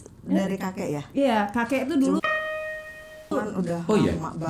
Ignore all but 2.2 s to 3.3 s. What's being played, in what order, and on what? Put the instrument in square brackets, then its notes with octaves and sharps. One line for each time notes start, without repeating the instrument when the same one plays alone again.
[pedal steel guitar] D#5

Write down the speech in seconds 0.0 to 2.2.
dari kakek ya. Iya, kakek tuh dulu.